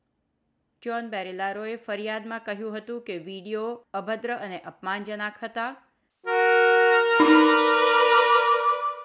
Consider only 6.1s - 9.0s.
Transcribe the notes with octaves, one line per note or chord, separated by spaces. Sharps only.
F#4 A#4
D#4 B4 D5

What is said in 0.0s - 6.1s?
જ્હોન બેરેલારોએ ફરિયાદમાં કહ્યું હતું કે વીડિયો અભદ્ર અને અપમાનજનક હતા.